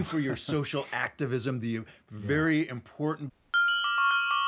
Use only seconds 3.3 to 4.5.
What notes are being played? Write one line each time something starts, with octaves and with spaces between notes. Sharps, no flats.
F6
F#7
D6
C#6
F6
D6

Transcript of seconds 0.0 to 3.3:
you for your social activism, the very important